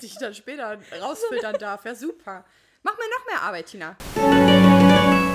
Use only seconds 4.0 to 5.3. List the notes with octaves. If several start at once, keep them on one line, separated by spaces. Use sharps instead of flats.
G#2 F#3 C#4 A4
B4
D5
B4
B4
D5
C#5
E5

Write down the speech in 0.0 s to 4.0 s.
die ich dann später rausfiltern darf. Ja, super. Mach mir noch mehr Arbeit, Tina.